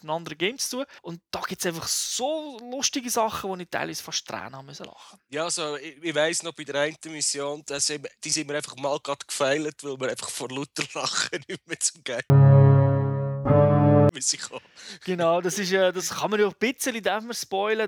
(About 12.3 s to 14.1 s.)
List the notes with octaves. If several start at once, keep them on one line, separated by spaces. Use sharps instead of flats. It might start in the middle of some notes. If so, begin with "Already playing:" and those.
Already playing: G#2 C#3
G#2 D3